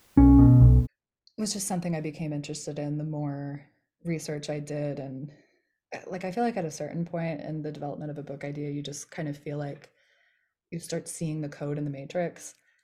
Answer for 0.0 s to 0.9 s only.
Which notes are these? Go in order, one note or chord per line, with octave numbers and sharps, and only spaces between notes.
B1 C#4
B2
B1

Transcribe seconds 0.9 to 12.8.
was just something I became interested in the more research I did and like I feel like at a certain point in the development of a book idea, you just kind of feel like you start seeing the code in the matrix